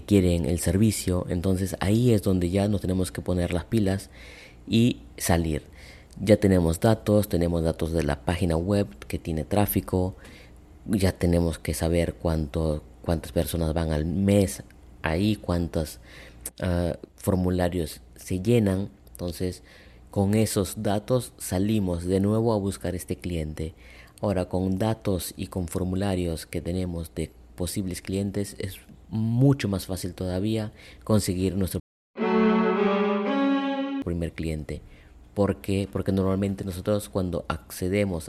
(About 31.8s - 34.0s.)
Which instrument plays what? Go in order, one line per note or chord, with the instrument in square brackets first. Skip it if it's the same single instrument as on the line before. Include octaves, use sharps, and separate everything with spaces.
[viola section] F#3 A3
G3 G#3
C#4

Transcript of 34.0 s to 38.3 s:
primer cliente. ¿Por qué? Porque normalmente nosotros cuando accedemos